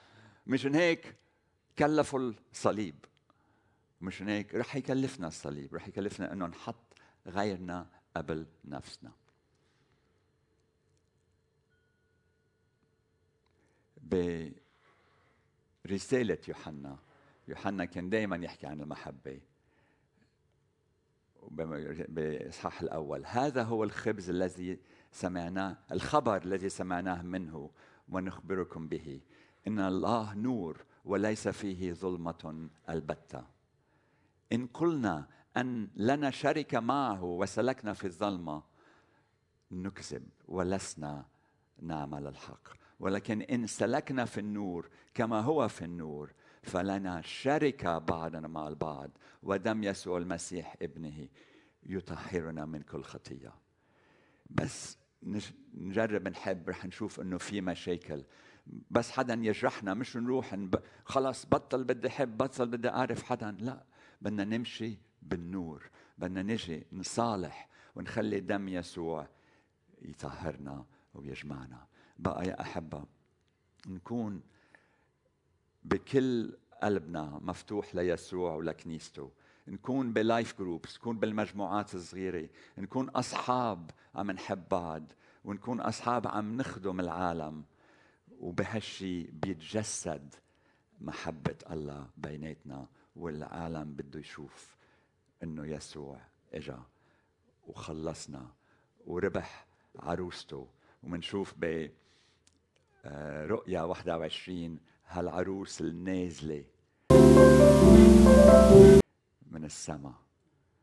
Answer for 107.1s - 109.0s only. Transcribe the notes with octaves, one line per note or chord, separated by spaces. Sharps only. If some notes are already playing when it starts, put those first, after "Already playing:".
Already playing: D2 C3 F3 C4 C5
C5
D5
C2 A#2 A3
C5
D5
C5 E5
D2 C3 G3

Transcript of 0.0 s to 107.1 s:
مشان هيك كلفوا الصليب. مشان هيك رح يكلفنا الصليب. رح يكلفنا إنه نحط غيرنا قبل نفسنا. برسالة يوحنا. يوحنا كان دائما يحكي عن المحبة. بإصحاح الأول هذا هو الخبز الذي سمعناه الخبر الذي سمعناه منه ونخبركم به. إن الله نور وليس فيه ظلمة البتة. إن قلنا أن لنا شركة معه وسلكنا في الظلمة نكذب ولسنا نعمل الحق. ولكن إن سلكنا في النور كما هو في النور فلنا شركة بعضنا مع البعض ودم يسوع المسيح ابنه يطهرنا من كل خطية. بس نجرب نحب رح نشوف إنه في مشاكل. بس حدا يجرحنا مش نروح نب... خلص بطل بدي أحب بطل بدي أعرف حدا. لا بدنا نمشي بالنور. بدنا نجي نصالح ونخلي دم يسوع يطهرنا. ويجمعنا بقى يا أحبة نكون بكل قلبنا مفتوح ليسوع ولكنيسته. نكون ب life groups نكون بالمجموعات الصغيرة. نكون أصحاب عم نحب بعض ونكون أصحاب عم نخدم العالم. وبهالشي بيتجسد محبة الله بيناتنا والعالم بده يشوف إنه يسوع إجا وخلصنا وربح عروسته ومنشوف ب آه، رؤيا 21 هالعروس النازلة